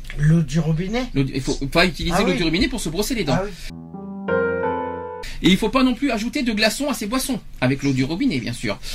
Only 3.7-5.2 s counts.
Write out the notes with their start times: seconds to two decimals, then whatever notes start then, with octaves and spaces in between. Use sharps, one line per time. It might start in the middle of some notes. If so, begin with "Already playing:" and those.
Already playing: E2
3.94 G3
4.28 F2 A#4 C5
4.63 F2 A4 B4